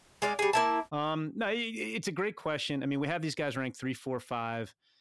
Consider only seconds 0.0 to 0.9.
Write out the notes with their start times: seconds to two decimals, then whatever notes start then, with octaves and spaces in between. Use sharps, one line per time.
0.22 G#3 D5 F5
0.39 G3 G#4
0.53 A#3 E4 A5